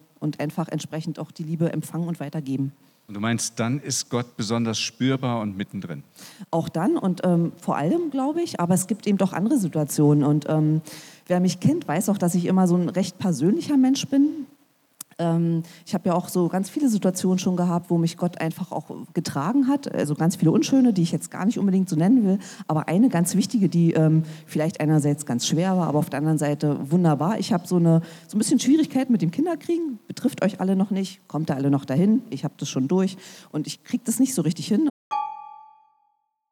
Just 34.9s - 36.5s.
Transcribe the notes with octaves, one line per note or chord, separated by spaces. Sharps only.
G#5 A5 D6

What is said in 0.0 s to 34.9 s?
und einfach entsprechend auch die Liebe empfangen und weitergeben. Und du meinst, dann ist Gott besonders spürbar und mittendrin? Auch dann und ähm, vor allem, glaube ich, aber es gibt eben doch andere Situationen. Und ähm, wer mich kennt, weiß auch, dass ich immer so ein recht persönlicher Mensch bin. Ähm, ich habe ja auch so ganz viele Situationen schon gehabt, wo mich Gott einfach auch getragen hat. Also ganz viele unschöne, die ich jetzt gar nicht unbedingt so nennen will. Aber eine ganz wichtige, die ähm, vielleicht einerseits ganz schwer war, aber auf der anderen Seite wunderbar. Ich habe so, eine, so ein bisschen Schwierigkeiten mit dem Kinderkriegen. Betrifft euch alle noch nicht. Kommt da alle noch dahin. Ich habe das schon durch. Und ich kriege das nicht so richtig hin.